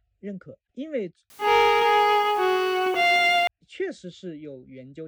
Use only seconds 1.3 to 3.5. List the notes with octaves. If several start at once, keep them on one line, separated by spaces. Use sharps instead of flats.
G#4 A#4
G#4
F#4
F5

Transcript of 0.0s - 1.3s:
认可，因为